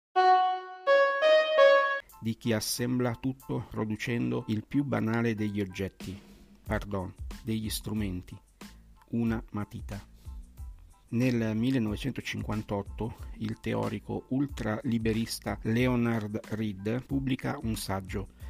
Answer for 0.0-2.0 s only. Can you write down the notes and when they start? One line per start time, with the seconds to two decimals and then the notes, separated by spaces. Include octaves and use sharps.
0.16 F#4
0.87 C#5
1.22 D#5
1.58 C#5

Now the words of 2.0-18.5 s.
di chi assembla tutto producendo il più banale degli oggetti, pardon, degli strumenti, una matita. Nel 1958 il teorico ultraliberista Leonard Reed pubblica un saggio